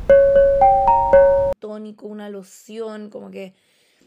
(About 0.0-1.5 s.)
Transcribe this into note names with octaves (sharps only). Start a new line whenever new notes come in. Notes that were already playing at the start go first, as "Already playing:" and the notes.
C#5
C#5
G5
A#5
C#5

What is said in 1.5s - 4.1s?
tónico, una loción, como que